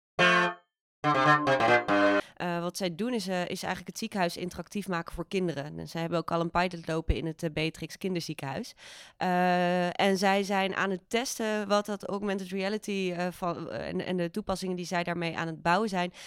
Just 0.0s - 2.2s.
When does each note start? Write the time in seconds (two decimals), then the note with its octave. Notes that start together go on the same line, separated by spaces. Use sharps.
0.19 F3 A3
1.04 D3
1.15 C3
1.26 D3
1.47 C3
1.60 A2
1.68 A#2
1.88 G2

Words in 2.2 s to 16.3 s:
wat zij doen is, uh, is eigenlijk het ziekenhuis interactief maken voor kinderen. En zij hebben ook al een pilot lopen in het uh, Beatrix Kinderziekenhuis. Uh, en zij zijn aan het testen wat dat augmented reality van, en, en, de toepassingen die zij daarmee aan het bouwen zijn,